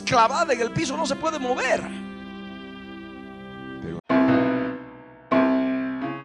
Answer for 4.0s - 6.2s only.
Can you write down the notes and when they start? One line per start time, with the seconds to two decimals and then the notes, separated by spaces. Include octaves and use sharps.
4.09 C2 C3
4.27 B1 B2
5.31 C2 C3
6.01 C#3